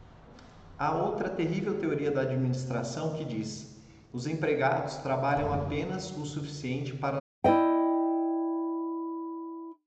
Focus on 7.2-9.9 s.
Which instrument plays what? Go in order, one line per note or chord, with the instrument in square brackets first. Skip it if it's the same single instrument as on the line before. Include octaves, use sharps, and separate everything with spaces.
[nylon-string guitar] E4 D5 D#5 G5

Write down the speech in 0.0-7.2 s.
Há outra terrível teoria da administração que diz: os empregados trabalham apenas o suficiente para